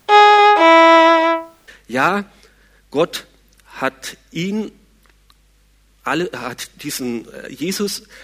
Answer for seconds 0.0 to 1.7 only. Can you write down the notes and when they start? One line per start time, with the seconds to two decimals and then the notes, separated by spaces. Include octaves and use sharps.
0.10 G#4
0.58 E4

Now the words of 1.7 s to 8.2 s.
Ja, Gott hat ihn, alle, hat diesen äh, Jesus